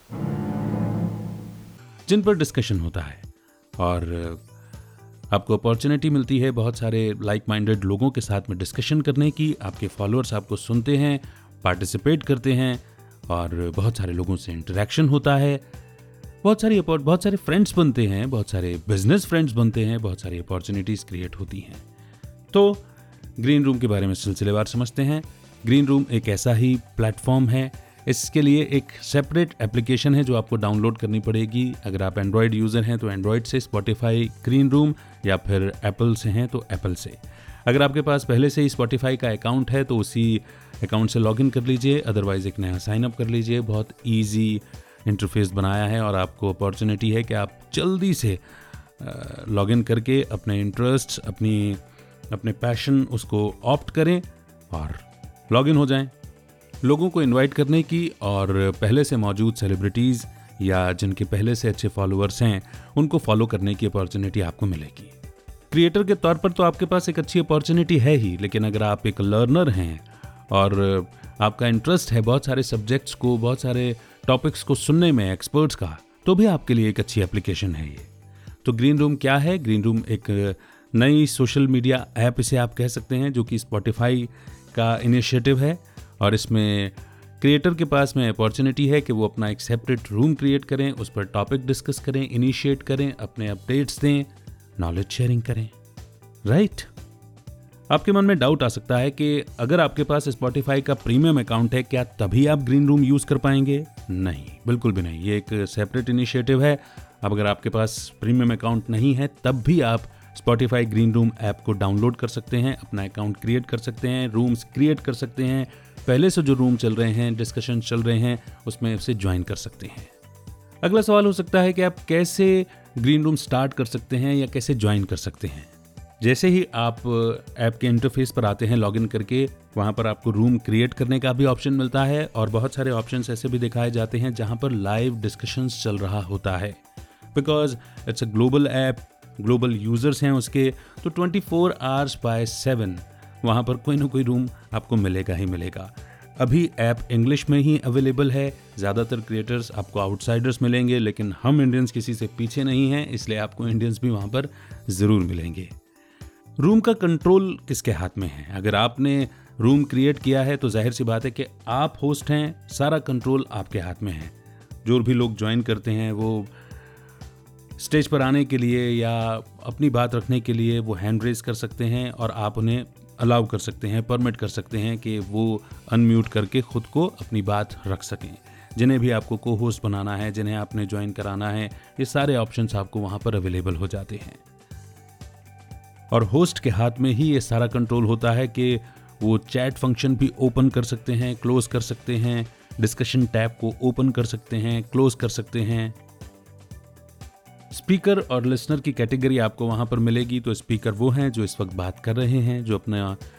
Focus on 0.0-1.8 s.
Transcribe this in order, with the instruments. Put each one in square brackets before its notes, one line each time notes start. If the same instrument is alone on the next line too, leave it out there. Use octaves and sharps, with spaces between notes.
[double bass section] A1 F#2 D3 E3 F3 G#3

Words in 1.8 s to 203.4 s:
जिन पर डिस्कशन होता है। और, आपको अपॉर्चुनिटी मिलती है बहुत सारे लाइक माइंडेड लोगों के साथ में डिस्कशन करने की, आपके फॉलोअर्स आपको सुनते हैं पार्टिसिपेट करते हैं, और बहुत सारे लोगों से इंटरेक्शन होता है। बहुत सारी बहुत सारे फ्रेंड्स बनते हैं, बहुत सारे बिज़नेस फ्रेंड्स बनते हैं, बहुत सारी अपॉर्चुनिटीज़ क्रिएट होती हैं। तो ग्रीन रूम के बारे में सिलसिलेवार समझते हैं। ग्रीन रूम एक ऐसा ही प्लेटफॉर्म है। इसके लिए एक सेपरेट एप्लीकेशन है जो आपको डाउनलोड करनी पड़ेगी। अगर आप एंड्रॉयड यूज़र हैं तो एंड्रॉयड से स्पॉटिफाई ग्रीन रूम या फिर एप्पल से हैं तो एप्पल से। अगर आपके पास पहले से ही स्पॉटिफाई का अकाउंट है तो उसी अकाउंट से लॉगिन कर लीजिए। अदरवाइज़ एक नया साइन अप कर लीजिए। बहुत ईजी इंटरफेस बनाया है और आपको अपॉर्चुनिटी है कि आप जल्दी से लॉगिन करके अपने इंटरेस्ट अपनी अपने पैशन उसको ऑप्ट करें और लॉग इन हो जाएँ। लोगों को इनवाइट करने की और पहले से मौजूद सेलिब्रिटीज़ या जिनके पहले से अच्छे फॉलोअर्स हैं, उनको फॉलो करने की अपॉर्चुनिटी आपको मिलेगी। क्रिएटर के तौर पर तो आपके पास एक अच्छी अपॉर्चुनिटी है ही, लेकिन अगर आप एक लर्नर हैं और आपका इंटरेस्ट है बहुत सारे सब्जेक्ट्स को, बहुत सारे टॉपिक्स को सुनने में एक्सपर्ट्स का तो भी आपके लिए एक अच्छी एप्लीकेशन है ये। तो ग्रीन रूम क्या है? ग्रीन रूम एक नई सोशल मीडिया ऐप इसे आप कह सकते हैं, जो कि स्पॉटिफाई का इनिशिएटिव है, और इसमें क्रिएटर के पास में अपॉर्चुनिटी है कि वो अपना एक सेपरेट रूम क्रिएट करें, उस पर टॉपिक डिस्कस करें इनिशिएट करें, अपने अपडेट्स दें नॉलेज शेयरिंग करें। Right right? आपके मन में डाउट आ सकता है कि अगर आपके पास स्पॉटिफाई का प्रीमियम अकाउंट है, क्या तभी आप ग्रीन रूम यूज़ कर पाएँगे? नहीं, बिल्कुल भी नहीं। ये एक सेपरेट इनिशिएटिव है। अब अगर आपके पास प्रीमियम अकाउंट नहीं है, तब भी आप स्पॉटिफाई ग्रीन रूम ऐप को डाउनलोड कर सकते हैं, अपना अकाउंट क्रिएट कर सकते हैं रूम्स क्रिएट कर सकते हैं। पहले से जो रूम चल रहे हैं डिस्कशन चल रहे हैं, उसमें उसे ज्वाइन कर सकते हैं। अगला सवाल हो सकता है कि आप कैसे ग्रीन रूम स्टार्ट कर सकते हैं या कैसे ज्वाइन कर सकते हैं? जैसे ही आप ऐप के इंटरफेस पर आते हैं लॉगिन करके, वहाँ पर आपको रूम क्रिएट करने का भी ऑप्शन मिलता है और बहुत सारे ऑप्शंस ऐसे भी दिखाए जाते हैं जहाँ पर लाइव डिस्कशंस चल रहा होता है। Because it's a global app global users हैं उसके तो 24 फोर आवर्स बाय सेवन वहाँ पर कोई ना कोई रूम आपको मिलेगा ही मिलेगा। अभी ऐप इंग्लिश में ही अवेलेबल है, ज़्यादातर क्रिएटर्स आपको आउटसाइडर्स मिलेंगे, लेकिन हम इंडियंस किसी से पीछे नहीं हैं, इसलिए आपको इंडियंस भी वहाँ पर ज़रूर मिलेंगे। रूम का कंट्रोल किसके हाथ में है? अगर आपने रूम क्रिएट किया है तो ज़ाहिर सी बात है कि आप होस्ट हैं, सारा कंट्रोल आपके हाथ में है। जो भी लोग ज्वाइन करते हैं, वो स्टेज पर आने के लिए या अपनी बात रखने के लिए वो हैंड रेज कर सकते हैं और आप उन्हें अलाउ कर सकते हैं परमिट कर सकते हैं कि वो अनम्यूट करके खुद को अपनी बात रख सकें। जिन्हें भी आपको को होस्ट बनाना है, जिन्हें आपने ज्वाइन कराना है, ये सारे ऑप्शंस आपको वहाँ पर अवेलेबल हो जाते हैं। और होस्ट के हाथ में ही ये सारा कंट्रोल होता है कि वो चैट फ़ंक्शन भी ओपन कर सकते हैं क्लोज कर सकते हैं डिस्कशन टैब को ओपन कर सकते हैं क्लोज कर सकते हैं। स्पीकर और लिसनर की कैटेगरी आपको वहाँ पर मिलेगी तो स्पीकर वो हैं जो इस वक्त बात कर रहे हैं, जो अपना